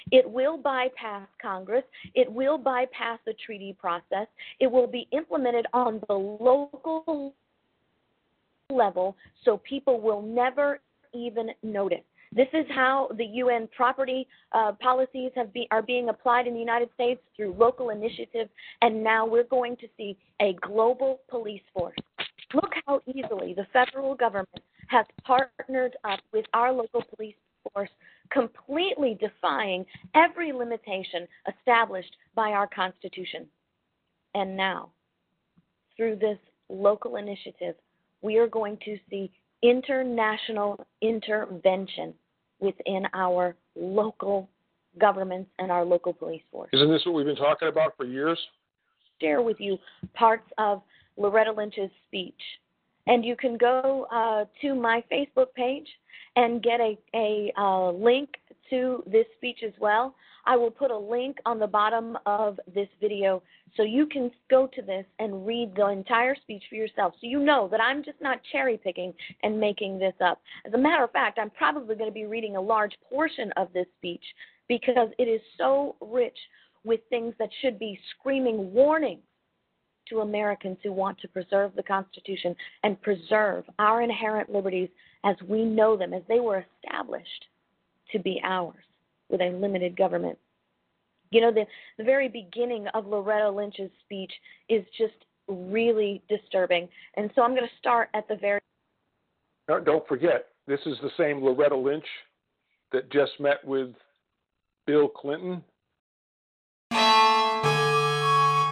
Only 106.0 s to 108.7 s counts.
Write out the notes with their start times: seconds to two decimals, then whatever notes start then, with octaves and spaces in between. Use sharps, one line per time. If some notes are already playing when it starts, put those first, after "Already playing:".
106.91 A3 A#3 E5
107.63 D3 A4 G#5 D6
108.22 C#6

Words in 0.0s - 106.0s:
It will bypass Congress. It will bypass the treaty process. It will be implemented on the local level so people will never even notice. This is how the UN property uh, policies be, are being applied in the United States through local initiatives, and now we're going to see a global police force. Look how easily the federal government has partnered up with our local police force, completely defying every limitation established by our Constitution. And now, through this local initiative, we are going to see international intervention within our local governments and our local police force. Isn't this what we've been talking about for years? Share with you parts of Loretta Lynch's speech. And you can go uh, to my Facebook page and get a, a uh, link to this speech as well. I will put a link on the bottom of this video so you can go to this and read the entire speech for yourself so you know that I'm just not cherry picking and making this up. As a matter of fact, I'm probably going to be reading a large portion of this speech because it is so rich with things that should be screaming warnings to Americans who want to preserve the Constitution and preserve our inherent liberties as we know them, as they were established to be ours with a limited government. You know, the, the very beginning of Loretta Lynch's speech is just really disturbing. And so I'm going to start at the very. don't forget, this is the same Loretta Lynch that just met with Bill Clinton